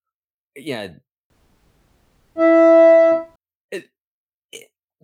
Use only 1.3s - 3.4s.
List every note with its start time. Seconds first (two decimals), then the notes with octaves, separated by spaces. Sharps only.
2.38 E4 E5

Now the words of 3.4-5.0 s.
it, it,